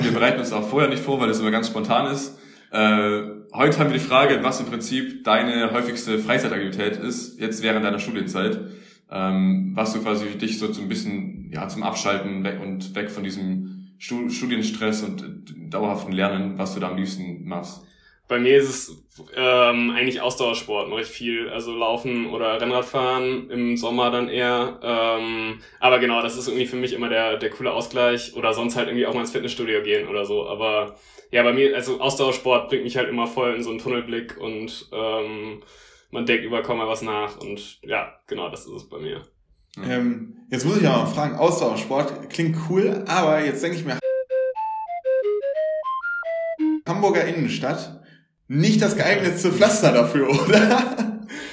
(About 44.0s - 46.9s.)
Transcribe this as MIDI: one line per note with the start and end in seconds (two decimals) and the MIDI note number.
44.02 44.21 72
44.30 44.50 72
44.55 44.84 81
44.87 44.98 77
45.04 45.21 72
45.23 45.39 68
45.42 45.52 73
45.54 45.80 75
45.84 46.01 84
46.02 46.22 89
46.24 46.53 76
46.59 46.75 63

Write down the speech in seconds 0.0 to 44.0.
Wir bereiten uns auch vorher nicht vor, weil das immer ganz spontan ist. Äh, heute haben wir die Frage, was im Prinzip deine häufigste Freizeitaktivität ist, jetzt während deiner Studienzeit. Ähm, was du quasi dich so ein bisschen ja, zum Abschalten weg und weg von diesem Studienstress und dauerhaften Lernen, was du da am liebsten machst. Bei mir ist es ähm, eigentlich Ausdauersport, mache ich viel. Also Laufen oder Rennradfahren, im Sommer dann eher. Ähm, aber genau, das ist irgendwie für mich immer der, der coole Ausgleich. Oder sonst halt irgendwie auch mal ins Fitnessstudio gehen oder so. Aber ja, bei mir, also Ausdauersport bringt mich halt immer voll in so einen Tunnelblick und ähm, man denkt über kaum mal was nach. Und ja, genau, das ist es bei mir. Ähm, jetzt muss ich aber mal fragen, Ausdauersport klingt cool, aber jetzt denke ich mir